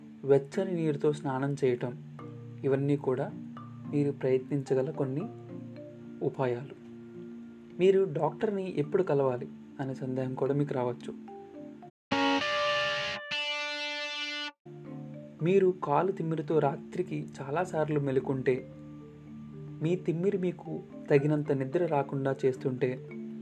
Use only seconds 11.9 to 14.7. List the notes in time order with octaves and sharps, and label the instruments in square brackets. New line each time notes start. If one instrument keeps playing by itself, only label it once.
[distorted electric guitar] A2 F#4 [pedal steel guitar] C#4 A#4
[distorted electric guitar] G#3 F4 [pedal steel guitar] D5
[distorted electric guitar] D4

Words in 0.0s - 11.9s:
వెచ్చని నీరుతో స్నానం చేయటం ఇవన్నీ కూడా మీరు ప్రయత్నించగల కొన్ని ఉపాయాలు. మీరు డాక్టర్ని ఎప్పుడు కలవాలి? అనే సందేహం కూడా మీకు రావచ్చు.